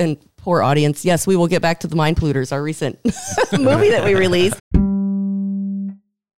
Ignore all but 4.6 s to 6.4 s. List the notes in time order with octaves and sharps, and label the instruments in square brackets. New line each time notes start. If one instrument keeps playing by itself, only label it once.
[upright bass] G3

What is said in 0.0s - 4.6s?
and poor audience, yes, we will get back to the Mind Polluters, our recent movie that we released,